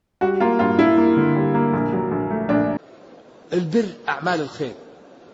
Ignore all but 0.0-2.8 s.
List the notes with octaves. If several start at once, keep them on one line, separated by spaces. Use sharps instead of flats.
G3 F#4
A#3 F4
G2 F4
G2 E4
A#3
D3
G3
A#3
A#1
F#3
A#1
A3
A#1 D4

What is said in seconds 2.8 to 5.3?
البر أعمال الخير